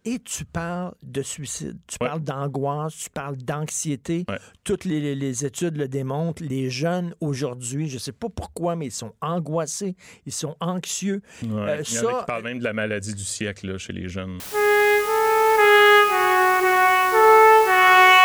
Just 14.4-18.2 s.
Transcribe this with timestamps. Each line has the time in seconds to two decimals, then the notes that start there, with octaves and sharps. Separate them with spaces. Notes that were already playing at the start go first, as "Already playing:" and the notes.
14.54 G#4
15.07 A4
15.58 G#4
16.11 F#4
16.62 F#4
17.14 A4
17.67 F#4